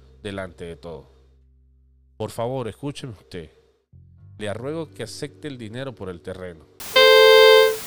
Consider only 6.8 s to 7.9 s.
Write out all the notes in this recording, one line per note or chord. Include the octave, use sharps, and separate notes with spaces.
A4 C5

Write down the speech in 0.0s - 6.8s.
delante de todos. Por favor, escúcheme usted. Le ruego que acepte el dinero por el terreno